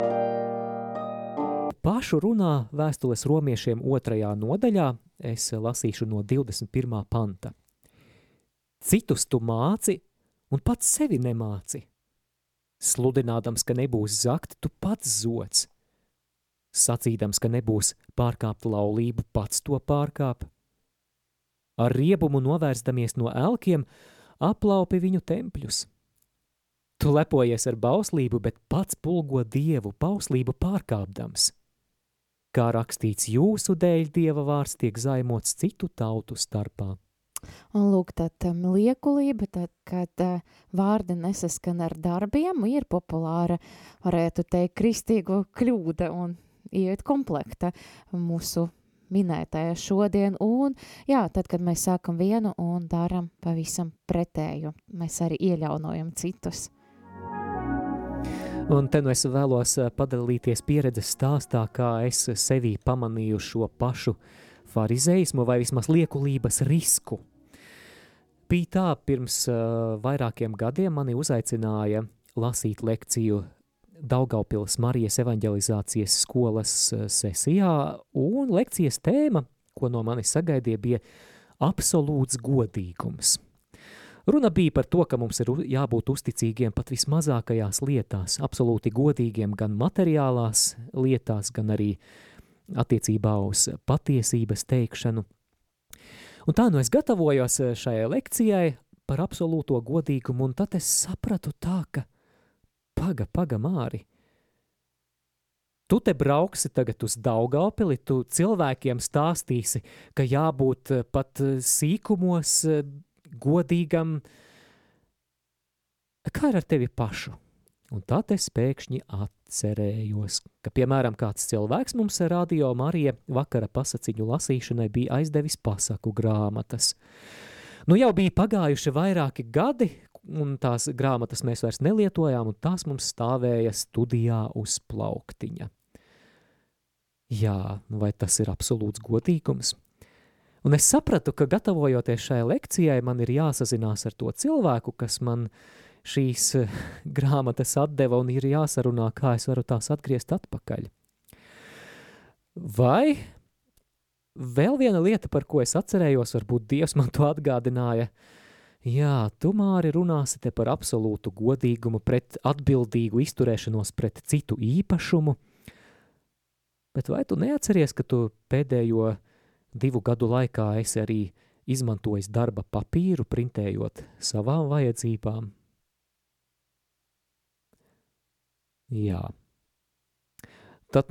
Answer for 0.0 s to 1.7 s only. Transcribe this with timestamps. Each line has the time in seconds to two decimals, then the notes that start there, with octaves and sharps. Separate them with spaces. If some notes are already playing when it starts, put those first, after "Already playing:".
Already playing: A#2 G3 D#5 F5 A#5
0.10 G5
0.95 D#5
1.37 D3 G3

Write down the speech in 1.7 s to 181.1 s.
pašu runā vēstules romiešiem otrajā nodaļā, es lasīšu no 21. panta. Citus tu māci un pats sevi nemāci. Sludinādams, ka nebūs zakt, tu pats zots. Sacīdams, ka nebūs pārkāpt laulību, pats to pārkāp. Ar riebumu novērstamies no elkiem, aplaupi viņu tempļus– Tu lepojies ar bauslību, bet pats pulgo dievu bauslību pārkāpdams. Kā rakstīts, jūsu dēļ dieva vārds tiek zaimots citu tautu starpā. Un lūk, tad um, liekulība, tad, kad uh, vārdi nesaskan ar darbiem, ir populāra, varētu teikt, kristīgu kļūda un iet komplekta mūsu minētajā šodien, un jā, tad, kad mēs sākam vienu un daram pavisam pretēju, mēs arī ieļaunojam citus. Un te nu es vēlos eh, padalīties pieredzes stāstā, kā es sevī pamanīju šo pašu farizeismu vai vismaz liekulības risku. Bija tā, pirms uh, vairākiem gadiem mani uzaicināja lasīt lekciju Daugaupils Marijas evanģelizācijas skolas uh, sesijā, un lekcijas tēma, ko no manis sagaidīja, bija absolūts godīgums– Runa bija par to, ka mums ir jābūt uzticīgiem pat vismazākajās lietās, absolūti godīgiem gan materiālās lietās, gan arī attiecībā uz patiesības teikšanu. Un tā nu es gatavojos šajai lekcijai par absolūto godīgumu, un tad es sapratu tā, ka paga, paga māri, Tu te brauksi tagad uz Daugaupili, tu cilvēkiem stāstīsi, ka jābūt pat sīkumos godīgam, kā ir ar tevi pašu? Un tad es pēkšņi atcerējos, ka, piemēram, kāds cilvēks mums radio Marija vakara pasaciņu lasīšanai bija aizdevis pasaku grāmatas. Nu jau bija pagājuši vairāki gadi, un tās grāmatas mēs vairs nelietojām, un tās mums stāvēja studijā uz plauktiņa. Jā, vai tas ir absolūts godīgums? Un es sapratu, ka gatavojoties šai lekcijai, man ir jāsazinās ar to cilvēku, kas man šīs eh, grāmatas atdeva un ir jāsarunā, kā es varu tās atgriezt atpakaļ. Vai vēl viena lieta, par ko es atcerējos, varbūt Dievs man to atgādināja, jā, tu māri runāsi te par absolūtu godīgumu, pret atbildīgu izturēšanos pret citu īpašumu, bet vai tu neatceries, ka tu pēdējo divu gadu laikā esi arī izmantojis darba papīru, printējot savām vajadzībām? Jā. Tad